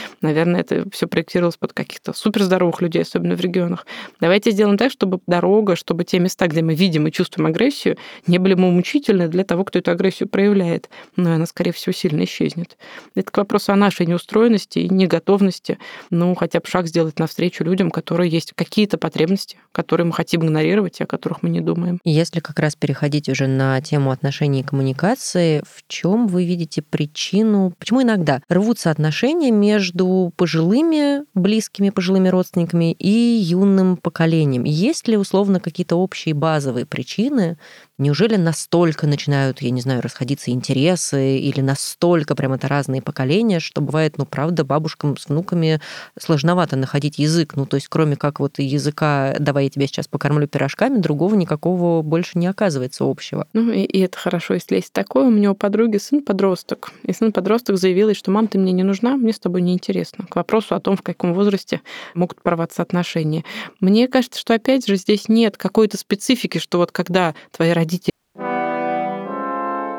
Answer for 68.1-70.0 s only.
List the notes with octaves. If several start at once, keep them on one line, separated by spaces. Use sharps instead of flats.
E3 G3 B3
G#3 C#4 F4 A4 C5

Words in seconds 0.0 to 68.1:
Наверное, это все проектировалось под каких-то суперздоровых людей, особенно в регионах. Давайте сделаем так, чтобы дорога, чтобы те места, где мы видим и чувствуем агрессию, не были мучительны для того, кто эту агрессию проявляет. Но она, скорее всего, сильно исчезнет. Это к вопросу о нашей неустроенности и неготовности, ну, хотя бы шаг сделать навстречу людям, которые есть какие-то потребности, которые мы хотим игнорировать и о которых мы не думаем. Если как раз переходить уже на тему отношений и коммуникации, в чем вы видите причину, почему иногда рвутся отношения между пожилыми, близкими пожилыми родственниками и юным поколением? Есть ли условно какие-то общие базовые причины? Неужели настолько начинают, я не знаю, расходиться интересы или настолько прям это разные поколения, что бывает, ну, правда, бабушкам с внуками сложновато находить язык. Ну, то есть кроме как вот языка «давай я тебя сейчас покормлю пирожками», другого никакого больше не оказывается общего. Ну, и, и это хорошо, если есть такое. У меня у подруги сын-подросток. И сын-подросток заявил, что мам, ты мне не нужна, мне с тобой неинтересно. К вопросу о том, в каком возрасте могут порваться отношения. Мне кажется, что опять же здесь нет какой-то специфики, что вот когда твои родители